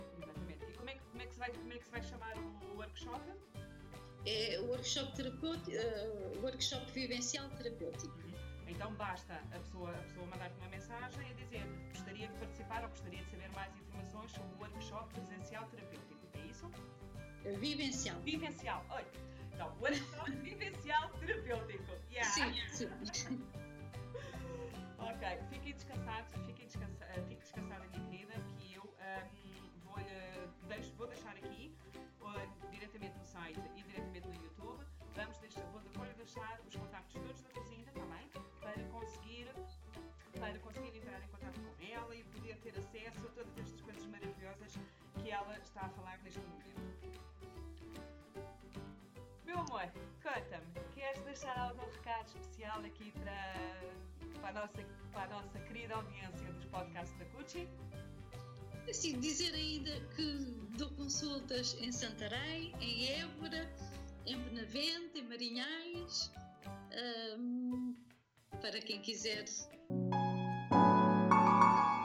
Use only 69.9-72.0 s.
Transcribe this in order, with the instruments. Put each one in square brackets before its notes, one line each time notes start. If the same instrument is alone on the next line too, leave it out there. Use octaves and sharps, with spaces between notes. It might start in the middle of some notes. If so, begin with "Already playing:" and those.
Already playing: [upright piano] B2 F#3 C#4 F#4
[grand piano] G#5
[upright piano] A2 F#3 B3 D4 [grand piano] G#5 B5
[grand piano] A5 C#6
B5 D6
A5 C#6
G#5